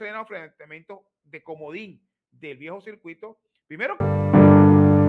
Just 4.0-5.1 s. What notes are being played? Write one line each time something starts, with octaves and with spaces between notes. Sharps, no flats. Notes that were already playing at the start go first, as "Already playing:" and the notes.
Already playing: G2 D3 G3 A#3
G2 D3 G3 A#3 D4